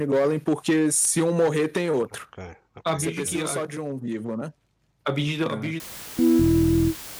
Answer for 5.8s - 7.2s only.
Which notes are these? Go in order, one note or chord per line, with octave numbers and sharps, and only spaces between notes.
B3 E4
E1